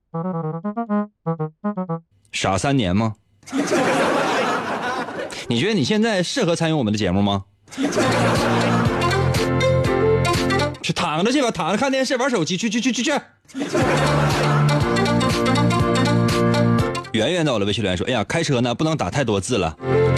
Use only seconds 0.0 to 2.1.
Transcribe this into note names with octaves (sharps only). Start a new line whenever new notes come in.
E3
F#3
E3
D#3
E3
G#3
A#3
G#3
E3
D#3
G#3
F#3
E3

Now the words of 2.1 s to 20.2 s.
傻三年吗？你觉得你现在适合参与我们的节目吗？去躺着去吧，躺着看电视玩手机，去去去去去。圆圆在我的微信留言说：“哎呀，开车呢不能打太多字了。